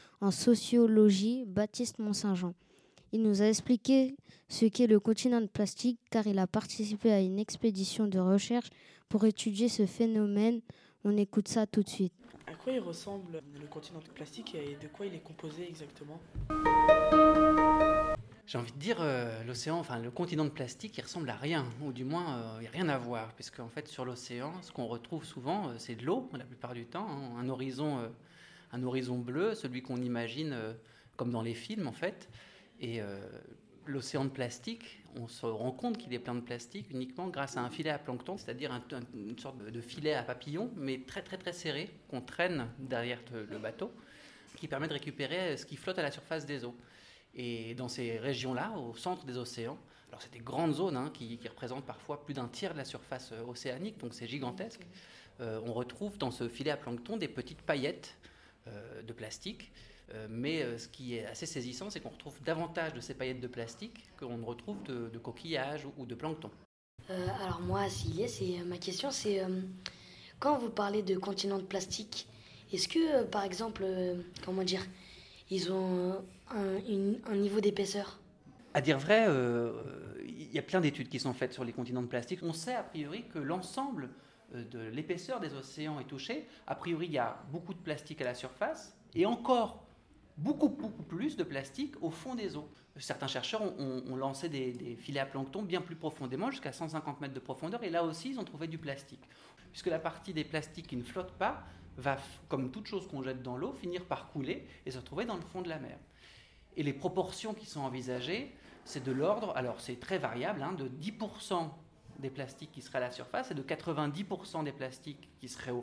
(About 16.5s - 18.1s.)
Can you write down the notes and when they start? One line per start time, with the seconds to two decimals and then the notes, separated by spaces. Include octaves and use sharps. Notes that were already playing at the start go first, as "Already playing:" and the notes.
Already playing: D#4
16.65 A#4
16.88 D#5
17.12 D#4
17.35 D#4
17.57 A#4
17.80 D#5